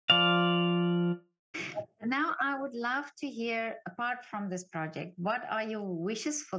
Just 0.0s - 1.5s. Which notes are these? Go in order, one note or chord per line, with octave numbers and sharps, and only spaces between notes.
F3 D5 F5